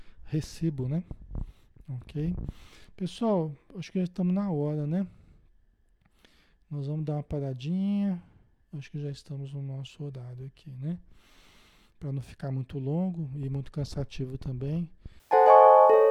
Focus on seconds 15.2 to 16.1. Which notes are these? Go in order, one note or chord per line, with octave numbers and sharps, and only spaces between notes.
A4 C5 F#5 G#5 A5
C5 D#5 G#5 A5 C#6
A4 C#5